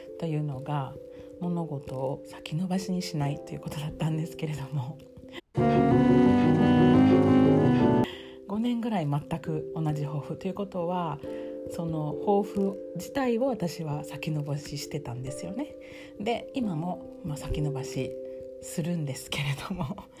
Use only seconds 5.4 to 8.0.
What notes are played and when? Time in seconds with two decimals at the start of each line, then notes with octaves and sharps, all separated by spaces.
5.57 D2 A#3
5.75 C#3 F#3
5.91 D2 B3
6.09 C#3 F#3
6.26 G2
6.43 D#3 F#3
6.59 G2 B3
6.76 D#3 F#3
6.94 G#2 C4
7.11 D#3 G#3 C#4 F#4
7.27 G#2 C4
7.45 D#3 G#3 C#4 F#4
7.61 C2 B3
7.80 A#2 F#3 A3 D4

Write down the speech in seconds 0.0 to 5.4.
というのが物事を先延ばしにしないということだったんですけれども